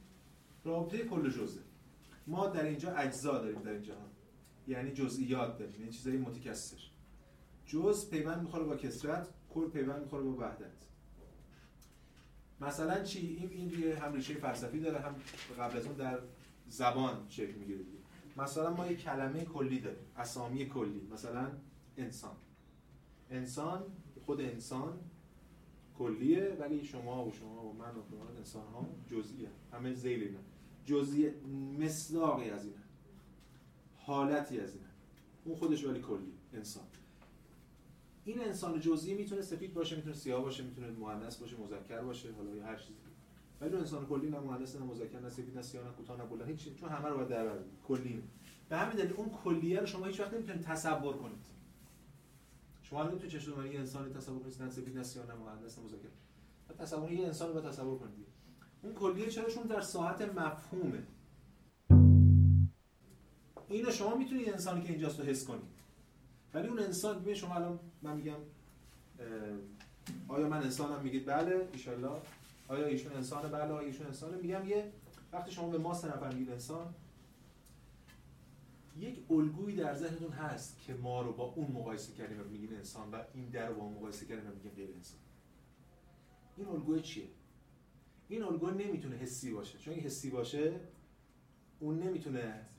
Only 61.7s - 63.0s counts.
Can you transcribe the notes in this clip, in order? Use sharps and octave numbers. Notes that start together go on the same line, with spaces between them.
F#2 D3 B3